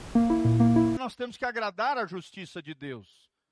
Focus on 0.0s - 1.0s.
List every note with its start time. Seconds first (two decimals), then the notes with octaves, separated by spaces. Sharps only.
0.15 A#3
0.30 E4
0.45 A#2
0.60 A#3
0.76 E4